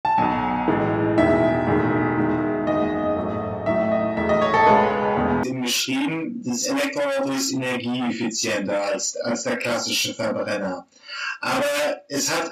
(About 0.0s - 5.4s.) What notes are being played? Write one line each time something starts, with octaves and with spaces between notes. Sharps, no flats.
A5
B1 B2 F#3 G#5
A1 A2 E3 G#3
E1 E2 D#3 E5
E1 E2 D#3 A3
E2 D#3 G#3
F#1 E2 D#3 G#3 D#5
A1 G#2 D#3 F#3 A3
A1 A2 F#3 A3 E5
D#5
E1 E2 B2 A3 E5
D#5
C#5
A4
C#2 C#3 G#3 B4
E1 E2 B2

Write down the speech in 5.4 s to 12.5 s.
eben geschrieben, das Elektroauto ist energieeffizienter als, als der klassische Verbrenner. Aber es hat